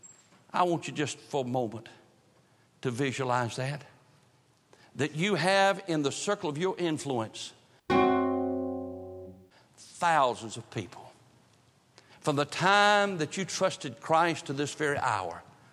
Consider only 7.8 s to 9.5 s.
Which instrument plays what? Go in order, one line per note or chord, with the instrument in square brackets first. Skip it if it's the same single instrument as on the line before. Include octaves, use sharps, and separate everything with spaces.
[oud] F#2 C4 F#4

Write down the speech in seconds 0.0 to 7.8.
I want you just for a moment to visualize that. That you have in the circle of your influence